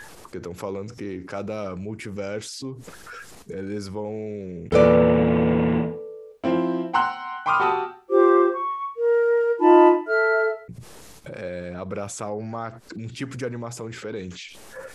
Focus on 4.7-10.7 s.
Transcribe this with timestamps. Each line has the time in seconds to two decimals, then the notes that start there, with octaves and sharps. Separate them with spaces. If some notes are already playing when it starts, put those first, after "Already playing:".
4.72 E2 A#2 A4 B4 D5
6.44 F3 C4 E4
6.93 F#5 G5 A#5 C6 E6 F#6
7.46 G5 B5 C6 D6 D#6 F6
7.60 F#4 G4 A5 D#6 E6
8.10 F4 G4 C5 D6
8.52 C#6
8.97 A#4
9.60 D#4 F4 A5 B5
10.07 A4 E5 F6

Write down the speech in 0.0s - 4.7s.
Porque estão falando que cada multiverso eles vão